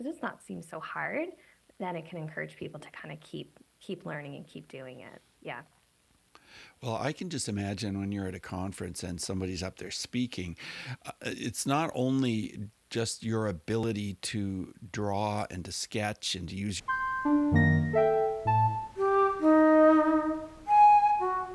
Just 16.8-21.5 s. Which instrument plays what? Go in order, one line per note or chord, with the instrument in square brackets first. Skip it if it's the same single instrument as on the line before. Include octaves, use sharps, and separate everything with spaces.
[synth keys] C6 G6
D4
F#2 D#3 A#3 A#6
A4 E5 G5
A2 A5
[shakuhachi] G4
D#4
G#5
F#4